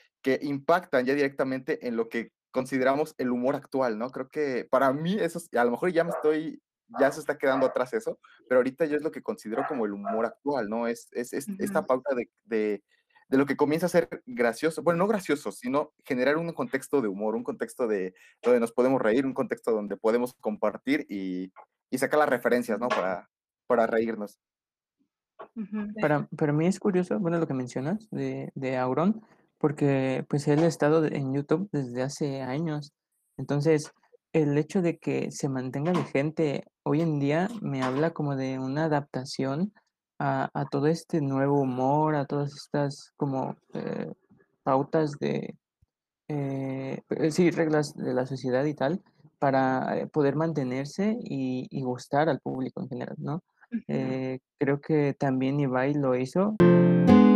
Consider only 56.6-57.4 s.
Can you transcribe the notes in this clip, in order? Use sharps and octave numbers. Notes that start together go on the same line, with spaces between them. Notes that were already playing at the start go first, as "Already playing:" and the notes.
Already playing: C3 F3 A3 D4
G#3 B3 D4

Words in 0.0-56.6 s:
que impactan ya directamente en lo que consideramos el humor actual, ¿no? Creo que para mí eso, a lo mejor ya me estoy, ya se está quedando atrás eso, pero ahorita yo es lo que considero como el humor actual, ¿no? Es, es, esta pauta de, de, de, lo que comienza a ser gracioso, bueno, no gracioso, sino generar un contexto de humor, un contexto de donde nos podemos reír, un contexto donde podemos compartir y, y sacar las referencias, ¿no? Para, para reírnos. Para, para mí es curioso, bueno, lo que mencionas de, de Auron, porque pues él ha estado en YouTube desde hace años. Entonces, el hecho de que se mantenga vigente hoy en día me habla como de una adaptación a, a todo este nuevo humor, a todas estas como eh, pautas de, eh, sí, reglas de la sociedad y tal, para eh, poder mantenerse y, y gustar al público en general, ¿no? Eh, creo que también Ibai lo hizo.